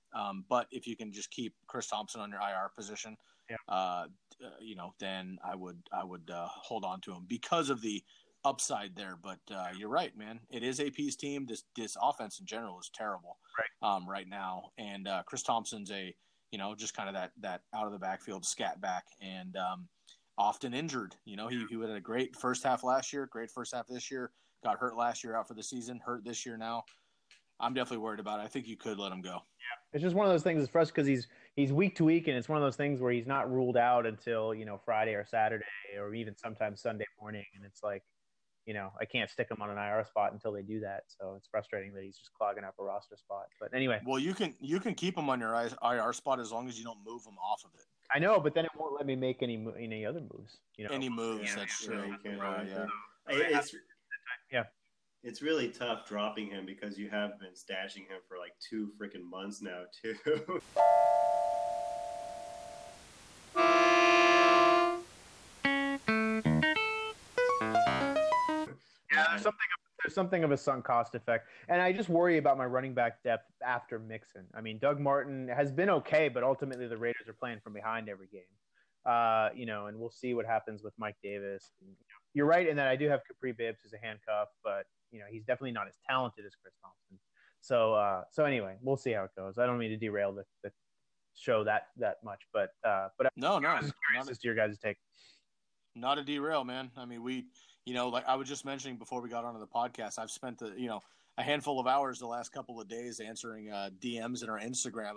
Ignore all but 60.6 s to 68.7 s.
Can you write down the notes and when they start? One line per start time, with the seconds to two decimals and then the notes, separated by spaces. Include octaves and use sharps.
60.76 D5 E5 F5 A5
63.57 E4 F4 D6
65.65 C#4
66.08 A3
66.45 D#2
66.63 D#4
66.76 A4
67.38 B4
67.49 C#6
67.61 A2
67.75 F5
67.86 C2
68.01 C#4
68.16 D#5
68.32 B5
68.49 D#4